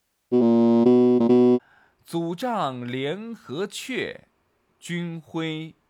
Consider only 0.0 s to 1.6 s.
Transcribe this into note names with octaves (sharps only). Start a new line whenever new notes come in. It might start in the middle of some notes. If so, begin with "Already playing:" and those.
B2
A#2
B2
A#2
B2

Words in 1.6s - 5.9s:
祖帐联合阙，军徽